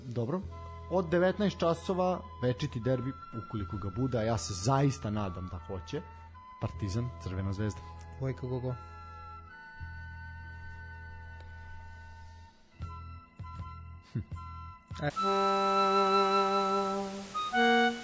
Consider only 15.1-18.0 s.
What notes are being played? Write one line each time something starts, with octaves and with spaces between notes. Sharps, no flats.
G3 E6
D#6
A#3 F#5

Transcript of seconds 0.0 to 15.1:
dobro. Od 19 časova večiti derbi, ukoliko ga bude, a ja se zaista nadam da hoće, Partizan, Crvena zvezda. Vojka Gogo. A